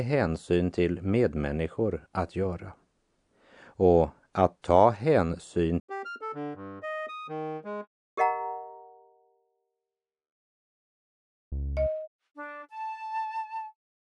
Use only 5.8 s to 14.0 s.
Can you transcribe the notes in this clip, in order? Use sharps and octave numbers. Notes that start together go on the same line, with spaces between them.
G4
F6
A4
D3
G2
D#5
D#6
D#3
G#3
G4 A#4 D#5 F#5 A#5
C#2
D#5
D4
A5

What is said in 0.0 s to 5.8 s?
hänsyn till medmänniskor att göra. Och att ta hänsyn